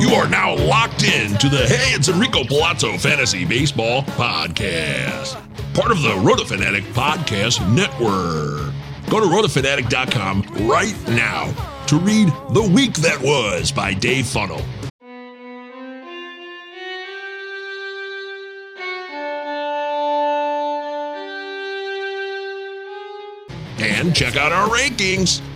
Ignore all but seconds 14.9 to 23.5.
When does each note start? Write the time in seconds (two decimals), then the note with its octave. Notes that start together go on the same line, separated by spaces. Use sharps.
15.02 B3
15.37 B3
15.71 C4
16.04 F4
16.39 F4
16.73 F#4
17.06 G4
18.77 F#4
19.11 D4
19.44 D4
20.81 D4
21.15 G4
22.85 G#4